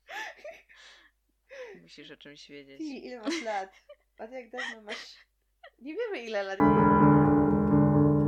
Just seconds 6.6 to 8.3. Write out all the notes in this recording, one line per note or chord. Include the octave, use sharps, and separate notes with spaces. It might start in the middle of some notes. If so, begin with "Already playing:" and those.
Already playing: E1 D2 B5
E1
D3
D2
E1
D3
D2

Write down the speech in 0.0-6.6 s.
Musisz o czymś wiedzieć. Ti, ile masz lat? Od jak dawno masz nie wiemy ile lat.